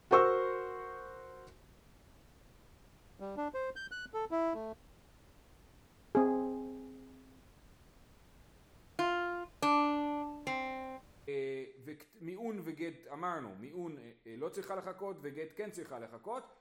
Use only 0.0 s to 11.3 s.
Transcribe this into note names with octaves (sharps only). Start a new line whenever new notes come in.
F#4 A#4 C5 C#6 E6
G3
D4
C5
G6
F#6
A4
E4
A3
C4 G#4
F4
D4
C4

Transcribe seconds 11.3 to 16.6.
ומיעון וגט אמרנו מיעון אה, אה, לא צריכה לחכות וגט כן צריכה לחכות